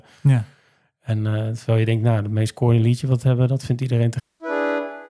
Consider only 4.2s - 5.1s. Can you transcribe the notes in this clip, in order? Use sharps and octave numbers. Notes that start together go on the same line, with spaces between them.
D4 E4 G#4 B4